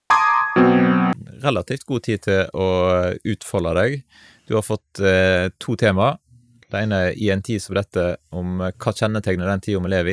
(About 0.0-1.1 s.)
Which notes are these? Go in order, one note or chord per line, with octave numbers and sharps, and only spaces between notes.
A5 A#5 C6 D6 D#6 G#6
B2 F#3 B3 C4